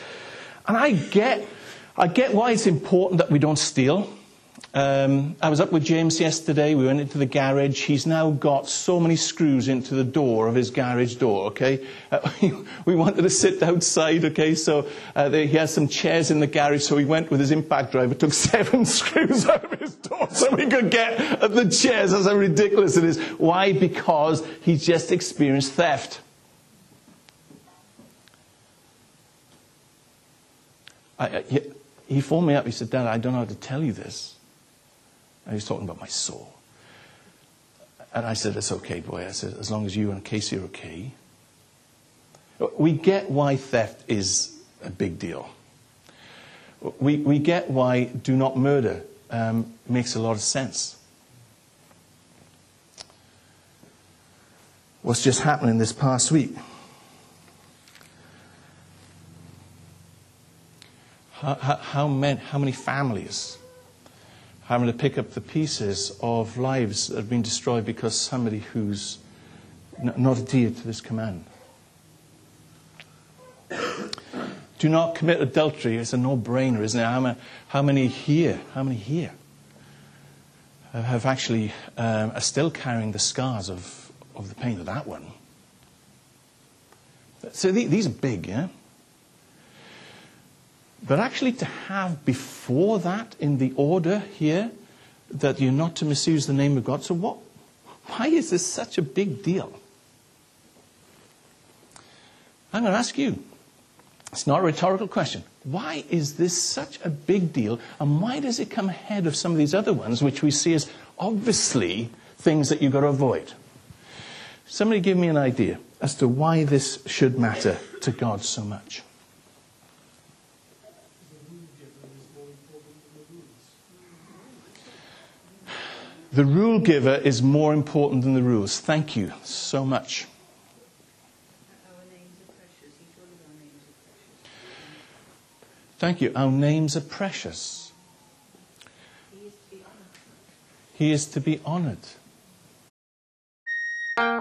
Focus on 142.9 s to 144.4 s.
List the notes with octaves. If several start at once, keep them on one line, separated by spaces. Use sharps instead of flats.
A#6
A#3 G5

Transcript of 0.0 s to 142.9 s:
And I get, I get why it's important that we don't steal. Um, I was up with James yesterday. We went into the garage. He's now got so many screws into the door of his garage door, okay? Uh, we wanted to sit outside, okay? So uh, they, he has some chairs in the garage, so he went with his impact driver, took seven screws out of his door so we could get at the chairs. That's how ridiculous it is. Why? Because he just experienced theft. I, he, he phoned me up. He said, Dad, I don't know how to tell you this. And he's talking about my soul. And I said, It's okay, boy. I said, As long as you and Casey are okay. We get why theft is a big deal. We, we get why do not murder um, makes a lot of sense. What's just happening this past week? How, how, how, many, how families having to pick up the pieces of lives that have been destroyed because somebody who's not adhered to this command. Do not commit adultery. It's a no-brainer, isn't it? How many, how many here? How many here have actually um, are still carrying the scars of, of the pain of that one? So these are big, yeah. But actually, to have before that in the order here that you're not to misuse the name of God. So, what, why is this such a big deal? I'm going to ask you. It's not a rhetorical question. Why is this such a big deal, and why does it come ahead of some of these other ones, which we see as obviously things that you've got to avoid? Somebody give me an idea as to why this should matter to God so much. The rule giver is more important than the rules. Thank you so much. Thank you. Our names are precious. He is to be honored.